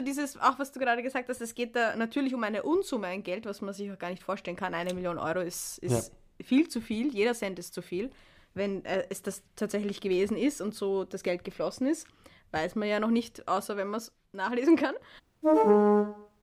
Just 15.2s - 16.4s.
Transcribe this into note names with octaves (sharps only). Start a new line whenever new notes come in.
D#4
A4
G#3